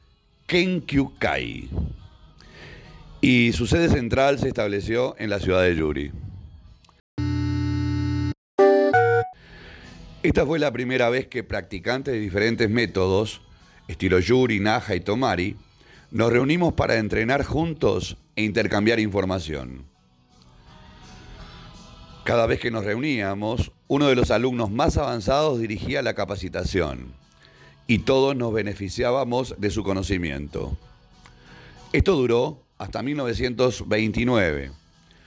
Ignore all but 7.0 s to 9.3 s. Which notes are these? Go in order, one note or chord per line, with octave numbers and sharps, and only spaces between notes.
F2 B2 D4
C4 D4 G4 D5
A2 A#4 F#5